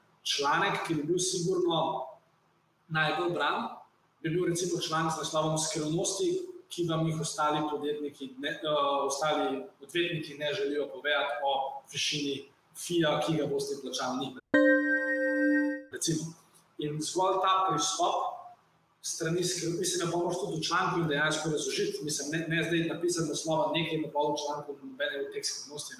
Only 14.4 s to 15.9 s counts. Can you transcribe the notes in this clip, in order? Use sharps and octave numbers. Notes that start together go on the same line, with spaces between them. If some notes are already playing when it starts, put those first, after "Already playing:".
D4 C5 G6 A#6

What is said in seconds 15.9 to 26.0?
Recimo. In zgolj ta pristop strani skrbi, mislim, da bomo tudi v članku in dejansko razložiti. Mislim, ne, ne zdaj napisati naslova nekaj na polu članku, nobene od teh skrivnosti je